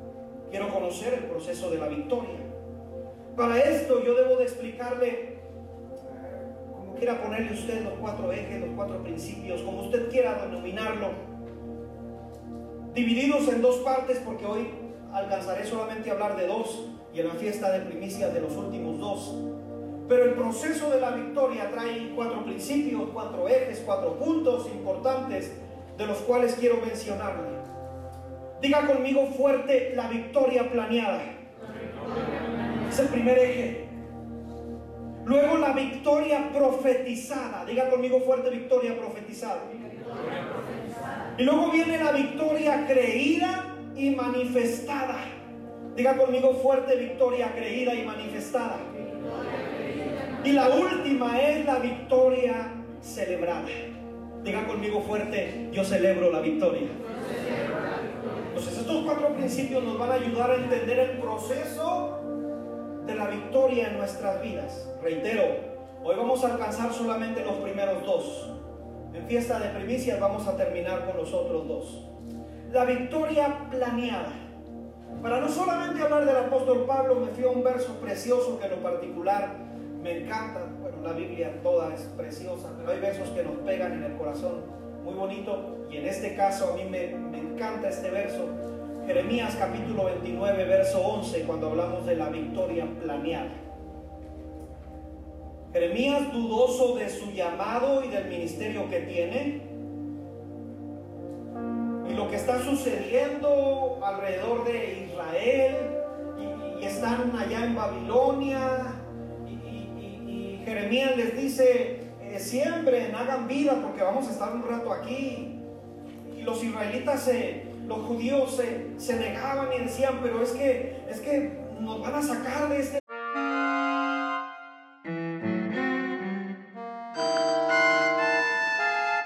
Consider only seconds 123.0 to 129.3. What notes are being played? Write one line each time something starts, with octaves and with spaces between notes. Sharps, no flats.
A#3 A#4 D5
C#4 F5 D#6
C5 F#5 C6
E3
A2 F#3
C4 F#4
G3
A#3
D#3 E4 G6
C6 F#6
A5
G#4 F5 G#5